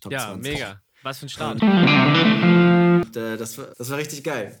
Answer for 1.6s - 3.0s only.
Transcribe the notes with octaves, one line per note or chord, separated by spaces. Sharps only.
A3
G3
F3
C3
D3
C3
D3
E3
A3
F3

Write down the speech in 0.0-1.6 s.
Top ja, 20. mega. Was für ein Start.